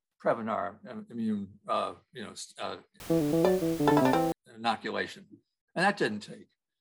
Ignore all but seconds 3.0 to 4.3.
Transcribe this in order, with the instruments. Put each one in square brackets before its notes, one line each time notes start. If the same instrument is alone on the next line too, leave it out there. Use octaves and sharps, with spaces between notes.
[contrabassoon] E3
D3
E3
[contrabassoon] F#3 [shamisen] D5
[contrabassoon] E3
D3
[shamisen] A4
[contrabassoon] D3
[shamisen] E4
[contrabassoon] C3
[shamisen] D4
[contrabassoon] E3 [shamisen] C4